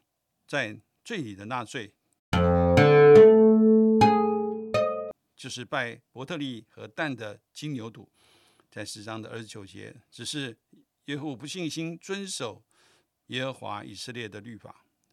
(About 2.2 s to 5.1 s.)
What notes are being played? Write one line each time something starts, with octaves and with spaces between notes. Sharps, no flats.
F2
D3
A3
G#4
D#5